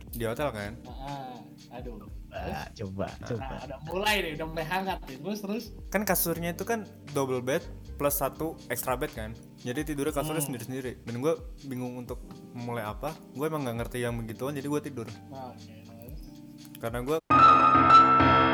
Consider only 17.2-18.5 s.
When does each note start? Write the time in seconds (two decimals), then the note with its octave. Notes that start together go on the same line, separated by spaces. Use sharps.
17.30 C2 D#6
17.39 E6
17.48 D#6
17.60 D#6
17.75 C2
17.90 E6
18.20 C2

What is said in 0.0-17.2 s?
di hotel kan ah, ah. aduh. Ah, coba, coba. Nah, udah mulai deh, udah mulai hangat nih. Terus terus. kan kasurnya itu kan double bed plus satu extra bed kan jadi tidurnya kasurnya sendiri-sendiri dan gue bingung untuk mulai apa gue emang nggak ngerti yang begituan jadi gue tidur Nah, oke. Karena gue